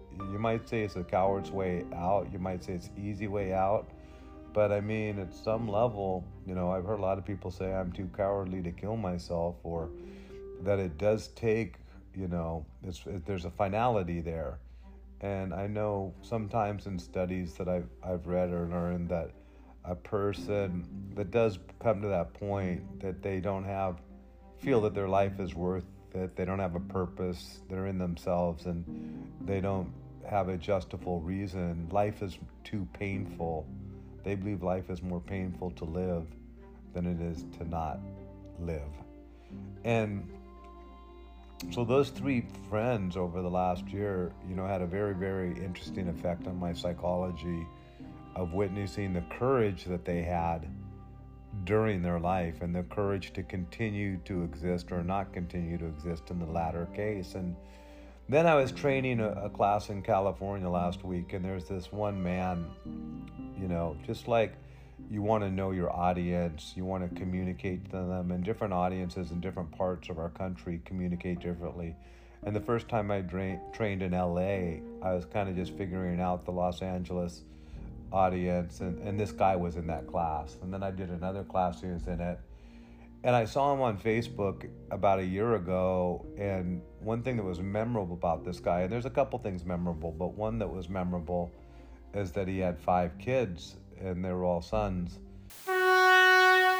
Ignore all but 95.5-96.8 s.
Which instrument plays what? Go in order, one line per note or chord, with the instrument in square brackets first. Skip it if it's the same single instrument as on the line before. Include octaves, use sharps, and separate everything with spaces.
[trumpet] F#4